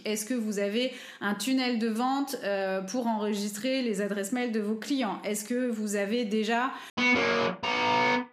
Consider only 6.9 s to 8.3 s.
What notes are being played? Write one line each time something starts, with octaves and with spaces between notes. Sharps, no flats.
B3
F#3 A#3
B3 A#5